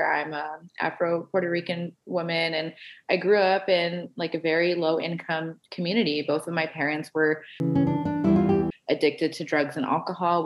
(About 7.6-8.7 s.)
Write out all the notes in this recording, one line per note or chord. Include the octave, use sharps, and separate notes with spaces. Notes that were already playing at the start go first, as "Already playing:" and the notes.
Already playing: C#3 E3 A3
C#4
D4
D4
E2 E3 G3 E4
F4
G4